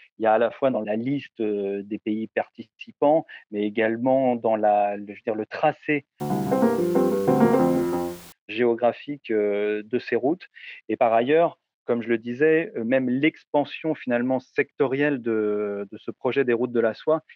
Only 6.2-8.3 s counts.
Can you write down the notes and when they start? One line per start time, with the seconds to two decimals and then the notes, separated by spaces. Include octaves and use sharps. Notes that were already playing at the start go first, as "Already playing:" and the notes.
Already playing: D2
6.30 C2
6.46 C2
6.51 C4
6.62 G2 A#3
6.78 F3
6.95 G2 C4
7.12 G2
7.27 D2 C4
7.40 D2 A#3
7.53 C4
7.59 F2
7.76 F3
7.93 F2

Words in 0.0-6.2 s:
Il y a à la fois dans la liste des pays participants, mais également dans le tracé